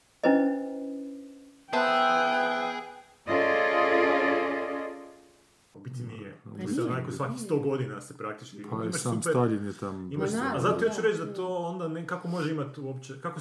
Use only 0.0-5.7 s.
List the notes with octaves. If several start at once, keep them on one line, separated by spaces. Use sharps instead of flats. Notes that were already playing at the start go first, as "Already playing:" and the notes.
C#4 D4 E4 B4 C5 D#5
B3 G#4 C5 E5 G5 A5
C#4 F4 G#4 A4 D5 D#5